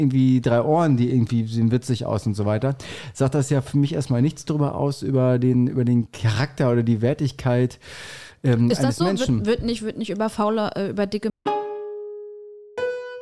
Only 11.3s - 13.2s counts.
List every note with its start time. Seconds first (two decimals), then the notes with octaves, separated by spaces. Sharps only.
11.47 G#4 D5 G#5
12.78 B4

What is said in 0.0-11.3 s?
irgendwie drei Ohren, die irgendwie sehen witzig aus und so weiter, sagt das ja für mich erstmal nichts darüber aus, über den, über den Charakter oder die Wertigkeit ähm, ist das so? Menschen. Wird, wird, nicht, wird nicht über faule, äh, über dicke